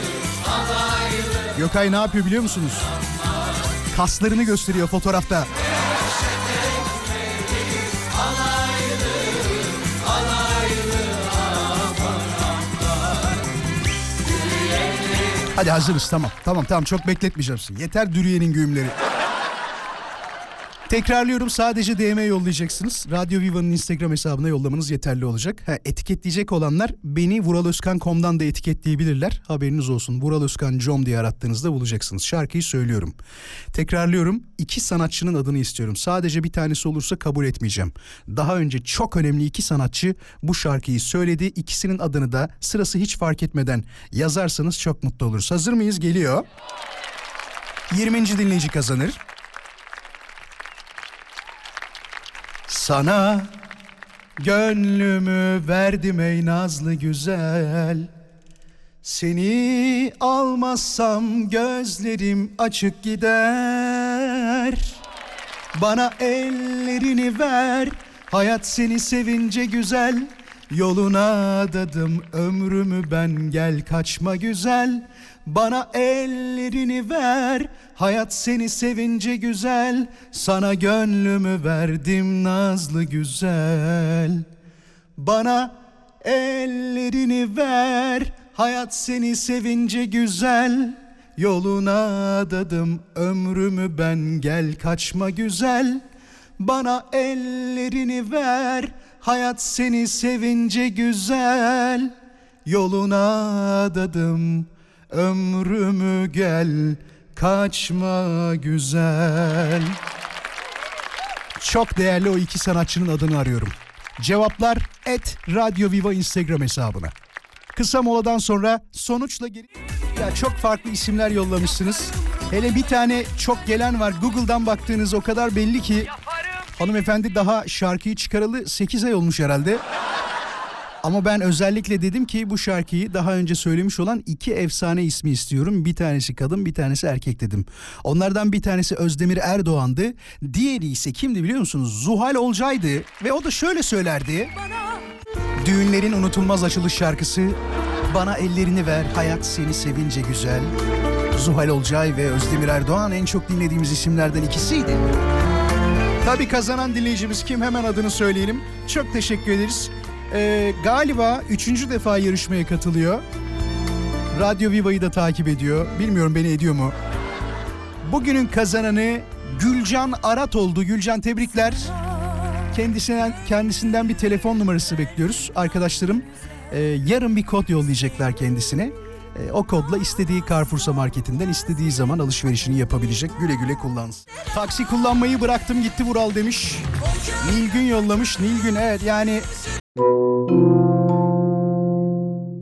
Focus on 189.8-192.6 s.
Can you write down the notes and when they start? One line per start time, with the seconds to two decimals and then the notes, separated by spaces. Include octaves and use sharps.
189.97 B2 B4 B5
190.48 C3 F3 C4 E4
191.09 A5